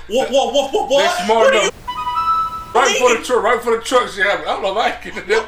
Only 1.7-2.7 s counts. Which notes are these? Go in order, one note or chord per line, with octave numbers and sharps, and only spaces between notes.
B5
D#6
B5
E6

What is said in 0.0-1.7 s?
What? What? What? What? They What? smart what do enough.